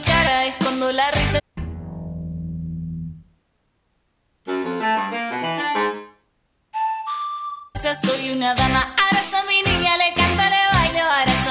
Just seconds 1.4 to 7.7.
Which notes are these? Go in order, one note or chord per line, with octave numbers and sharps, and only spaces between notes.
F#1 E2
F#2
F2
A3
G2
A#3
B2
E3
D4
G#2
A5
D6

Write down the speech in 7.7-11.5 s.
ya soy una dama. Abrazo a mi niña, le canto, le bailo, abrazo